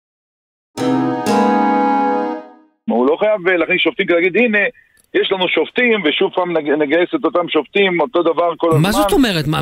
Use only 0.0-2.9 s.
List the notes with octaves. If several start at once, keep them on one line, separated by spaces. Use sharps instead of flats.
C3 E3 B3 D#4 G#4
G#3 A#3 C#4 B4